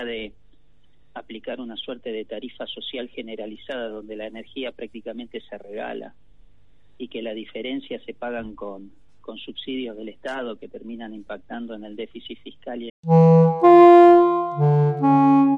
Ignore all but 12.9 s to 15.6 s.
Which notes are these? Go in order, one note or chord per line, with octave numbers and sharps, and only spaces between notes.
E3
F4
D3
C#4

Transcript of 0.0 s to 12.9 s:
de aplicar una suerte de tarifa social generalizada donde la energía prácticamente se regala y que la diferencia se pagan con, con subsidios del Estado que terminan impactando en el déficit fiscal y